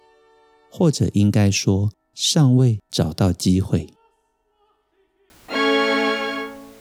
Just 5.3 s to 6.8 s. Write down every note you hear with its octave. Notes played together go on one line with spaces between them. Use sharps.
A3 C#4 A4 C#6 F6 G#6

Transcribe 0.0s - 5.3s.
或者应该说尚未找到机会。